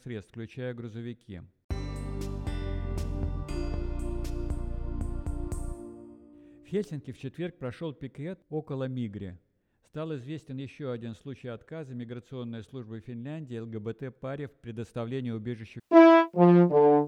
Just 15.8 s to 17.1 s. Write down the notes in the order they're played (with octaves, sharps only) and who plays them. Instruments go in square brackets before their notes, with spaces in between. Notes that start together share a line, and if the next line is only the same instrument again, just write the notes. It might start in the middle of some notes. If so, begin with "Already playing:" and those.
[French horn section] E4
F3
D3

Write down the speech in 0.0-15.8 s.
средств, включая грузовики. В Хельсинки в четверг прошел пикет около Мигри. Стал известен еще один случай отказа миграционной службы Финляндии ЛГБТ-паре в предоставлении убежища